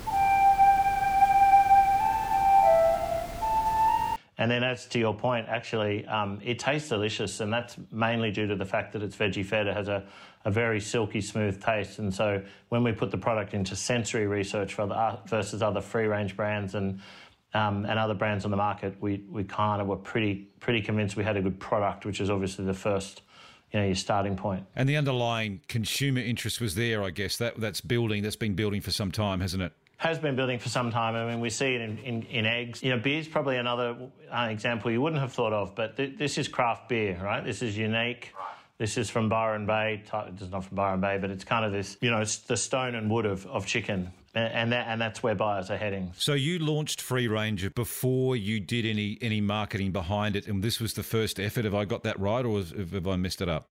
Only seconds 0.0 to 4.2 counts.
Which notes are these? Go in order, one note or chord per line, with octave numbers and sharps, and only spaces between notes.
A5
G5
A5
G5
E5
F5
A5
A5
A5
A#5